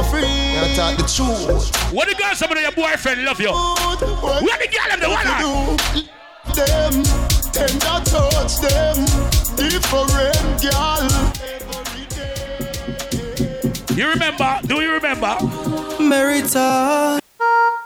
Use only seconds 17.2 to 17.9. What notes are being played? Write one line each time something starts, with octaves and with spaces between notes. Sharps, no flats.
A#4